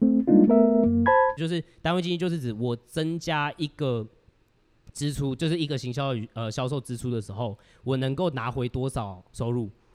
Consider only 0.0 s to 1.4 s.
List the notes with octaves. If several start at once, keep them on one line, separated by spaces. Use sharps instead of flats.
A3 C4
G3 G#3 A#3 D4 D#4 F4
A3 B3 A#4 E5
F#2 A#3
C5 A5 B5 G#6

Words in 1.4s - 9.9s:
就是单位经济就是指我增加一个支出，就是一个行销与呃销售支出的时候，我能够拿回多少收入？